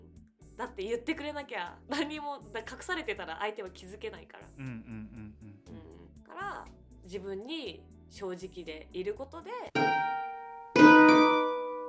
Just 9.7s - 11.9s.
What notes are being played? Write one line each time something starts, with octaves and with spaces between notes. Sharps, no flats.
A#4 G5
D#4 B4
D6